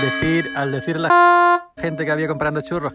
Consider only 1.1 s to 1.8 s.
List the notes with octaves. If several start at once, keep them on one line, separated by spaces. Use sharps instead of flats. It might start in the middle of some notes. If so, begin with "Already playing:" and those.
Already playing: F4